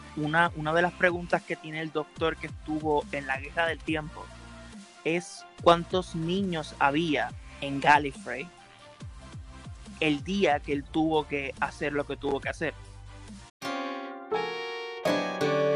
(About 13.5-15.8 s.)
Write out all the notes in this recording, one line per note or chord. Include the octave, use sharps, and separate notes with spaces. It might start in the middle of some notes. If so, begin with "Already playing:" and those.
C4 C#4 F4 G4
F#4 A4 A#4 G#5
F#3 B3 D4 E4 G4 C5 D#5 G#5
D3 C#4 F#4 G4 D5